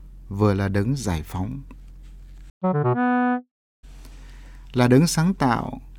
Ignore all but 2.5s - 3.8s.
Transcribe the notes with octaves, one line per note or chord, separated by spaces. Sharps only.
F#3
D3
B2
B3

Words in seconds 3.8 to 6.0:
Là đấng sáng tạo,